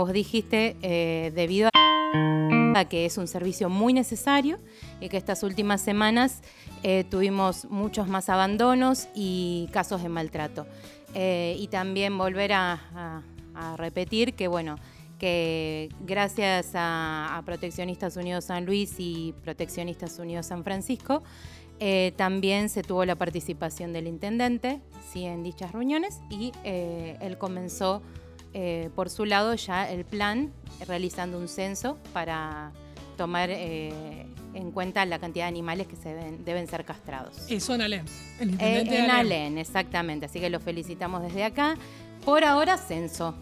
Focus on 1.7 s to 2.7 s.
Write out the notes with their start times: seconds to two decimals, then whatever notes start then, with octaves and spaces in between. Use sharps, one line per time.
1.75 D#4 C6
2.14 D#3
2.52 A#3